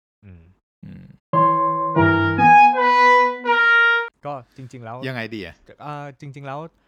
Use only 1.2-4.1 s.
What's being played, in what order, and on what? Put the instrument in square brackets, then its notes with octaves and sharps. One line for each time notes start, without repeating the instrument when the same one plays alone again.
[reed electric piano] E3 C#5 C6
[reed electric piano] G2 E3 [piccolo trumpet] A#4
[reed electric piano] B3 [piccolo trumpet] G#5
[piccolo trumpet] B4
A#4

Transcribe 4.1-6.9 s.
ก็จริง ๆ แล้วยังไงดีอะเอ่อจริง ๆ แล้ว